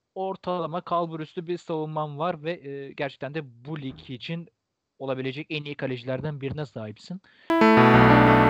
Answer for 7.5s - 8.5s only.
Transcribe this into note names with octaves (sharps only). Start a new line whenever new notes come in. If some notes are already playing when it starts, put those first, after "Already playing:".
Already playing: E4
A3
B2
B1
D4
A3